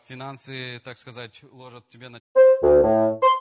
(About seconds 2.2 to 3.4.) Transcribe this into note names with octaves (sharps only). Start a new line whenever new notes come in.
C5
D2
A2
C6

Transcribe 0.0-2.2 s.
финансы, так сказать, ложат тебе на